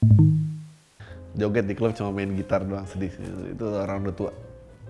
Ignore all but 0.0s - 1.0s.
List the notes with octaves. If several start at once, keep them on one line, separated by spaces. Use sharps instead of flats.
A2
G#2
D#3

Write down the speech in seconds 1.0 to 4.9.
Joget di klub cuma main gitar doang sedih itu orang udah tua.